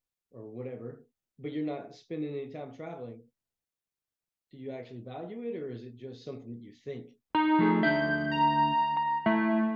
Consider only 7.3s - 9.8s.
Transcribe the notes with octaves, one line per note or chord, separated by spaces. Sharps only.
D#4
F3 A3 G#4
D2 D4 E5 G6
A#5
A#5
A3 E4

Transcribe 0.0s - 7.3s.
or whatever but you're not spending any time traveling. Do you actually value it or is it just something that you think